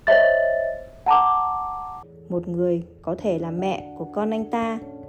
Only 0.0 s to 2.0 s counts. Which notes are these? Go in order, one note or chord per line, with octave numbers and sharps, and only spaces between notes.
C5 C#5 D#5 E5 A6
F#5 A5 A#5 D6